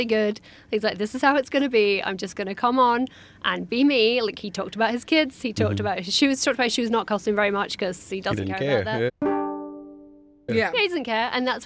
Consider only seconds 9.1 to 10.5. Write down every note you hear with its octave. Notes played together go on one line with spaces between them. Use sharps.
D4 G4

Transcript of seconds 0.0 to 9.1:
good. He's like, "This is how it's going to be. I'm just going to come on and be me." Like he talked about his kids, he talked about his shoes, talked about his shoes not costing very much because he doesn't didn't care, about care,